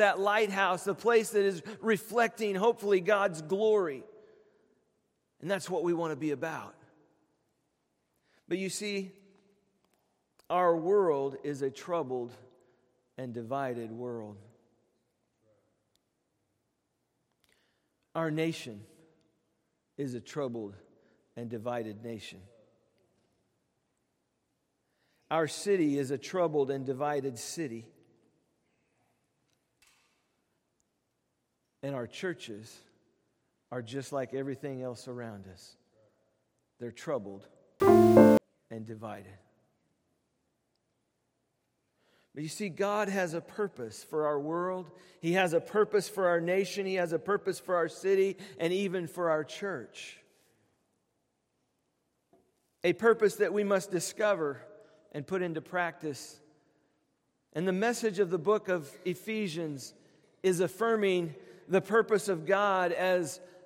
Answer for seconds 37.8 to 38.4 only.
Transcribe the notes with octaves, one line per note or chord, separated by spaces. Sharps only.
G4
A2 F4
A3 D4 C5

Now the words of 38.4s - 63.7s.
and divided. But you see, God has a purpose for our world. He has a purpose for our nation. He has a purpose for our city and even for our church. A purpose that we must discover and put into practice. And the message of the book of Ephesians is affirming the purpose of God as